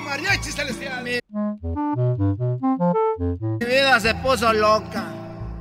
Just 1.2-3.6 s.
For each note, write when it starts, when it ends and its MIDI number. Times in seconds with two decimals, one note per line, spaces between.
1.32 1.51 56
1.61 1.75 40
1.76 1.91 62
1.95 2.13 47
2.18 2.31 43
2.38 2.54 47
2.62 2.73 60
2.79 2.91 53
2.94 3.12 69
3.18 3.32 41
3.39 3.56 45